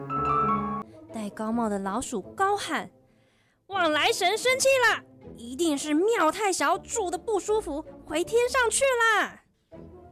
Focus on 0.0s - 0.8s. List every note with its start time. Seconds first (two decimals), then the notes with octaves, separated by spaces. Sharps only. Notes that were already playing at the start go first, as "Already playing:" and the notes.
Already playing: C#3
0.10 E6
0.16 D2
0.25 E6
0.29 D6
0.42 G#3
0.48 C#6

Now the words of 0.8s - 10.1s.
戴高帽的老鼠高喊。望来神生气了，一定是庙太小，住的不舒服，回天上去啦。